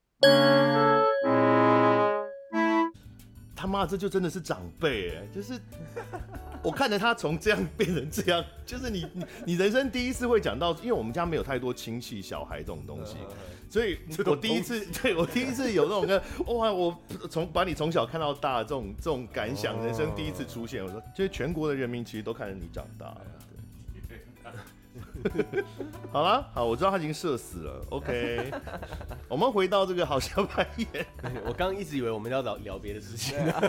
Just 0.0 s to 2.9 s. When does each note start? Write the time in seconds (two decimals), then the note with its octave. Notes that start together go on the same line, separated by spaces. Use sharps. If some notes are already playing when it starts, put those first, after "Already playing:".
0.23 C#3 A#3 C#4 D4 C#5 G#6
0.74 A4
1.24 A#2 G#3 C4 E4
2.53 A3 E4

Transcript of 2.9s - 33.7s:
他妈这就真的是长辈哎，就是。我看着他从这样变成这样，就是你你你人生第一次会讲到，因为我们家没有太多亲戚小孩这种东西，所以我第一次对我第一次有那种跟哇，我从把你从小看到大这种这种感想，人生第一次出现，我说，就是全国的人民其实都看着你长大。好了，好，我知道他已经社死了。OK，我们回到这个好笑排演。我刚刚一直以为我们要聊聊别的事情，